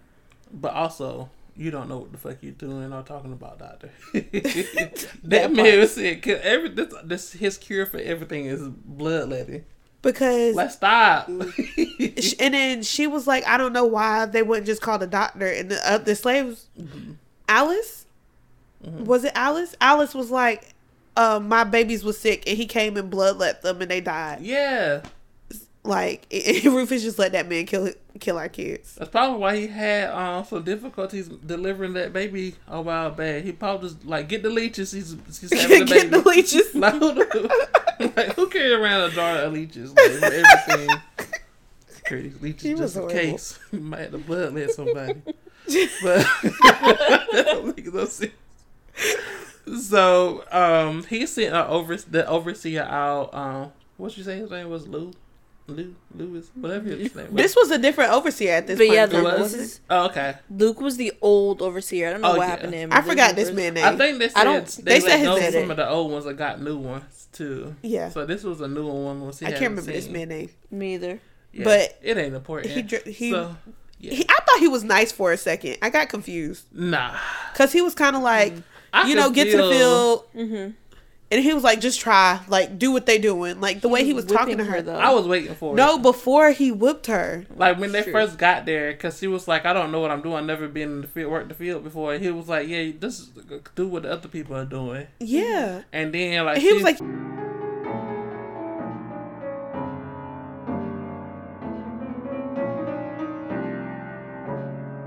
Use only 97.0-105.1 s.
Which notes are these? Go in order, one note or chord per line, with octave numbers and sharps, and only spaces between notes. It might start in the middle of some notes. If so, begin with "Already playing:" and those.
Already playing: C2 C3 D#3 F#4
G4
G#4
G#4
B1 A#2 F#3 A3 A4
G#4
F#4
E4
B1 A#2 F3 A3 D#4
D4
C#4
G1 F2 C#3 C4
G#1 F#2 D3 G3 A#3
E1 E2 B2 A3
A3
A#3
C4
B3
C#4
C4
B1 A#2 F3 A3 C#4
D#4
D4
D#4
C2 C3 F3 A3 D4
C#2 C#3 F#3 A3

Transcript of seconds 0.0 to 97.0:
but also. You don't know what the fuck you're doing or talking about, doctor. That that man said, "Cause every this, this his cure for everything is bloodletting. Because, Let's stop. and then she was like, I don't know why they wouldn't just call the doctor. And the, uh, the slaves, Mm-hmm. Alice? Was it Alice? Alice was like, um, my babies was sick and he came and bloodlet them and they died. Yeah, Like Rufus just let that man kill kill our kids. that's probably why he had um some difficulties delivering that baby a while back. He probably just like get the leeches. He's he's having the Get baby. the leeches. Like who, like, who carry around a jar of leeches? Like, for everything. Carry these leeches He just in horrible. case. Might have to bloodlet somebody. but that don't make no sense. So um he sent over the overseer out, um what you say his name was Lou? Lou Lewis, whatever his name was. This was a different overseer at this But point. yeah, in time, there was? wasn't was it? Oh, okay. Luke was the old overseer. I don't know Oh, what yeah. happened to him. I Luke forgot this man name. I think they said I don't- they, they said let his name. some of the old ones that got new ones too. Yeah. So this was a new one. Was he I can't hadn't remember this seen. man name. Me either. Yeah, but it ain't important. he dr- he- so, yeah. He, I thought he was nice for a second. I got confused nah. because he was kind of like, I you know, could get to the feel- field, Mm-hmm. And he was like, just try, like, do what they doing, like the way he was talking to her. though. I was waiting for No, it. before he whipped her. Like when they True. first got there, because she was like, "I don't know what I'm doing. I've never been in the field, worked the field before." And he was like, "Yeah, just do what the other people are doing." Yeah, And then like and he was like,